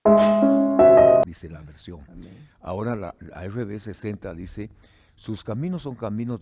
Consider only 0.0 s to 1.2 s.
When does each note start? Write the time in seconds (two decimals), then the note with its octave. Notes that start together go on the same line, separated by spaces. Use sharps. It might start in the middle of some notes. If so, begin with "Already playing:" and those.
0.05 G#3 E5
0.42 C#4
0.79 F#4 E5
0.97 D#5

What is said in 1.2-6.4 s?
dice la versión. Ahora la, RB 60 dice, sus caminos son caminos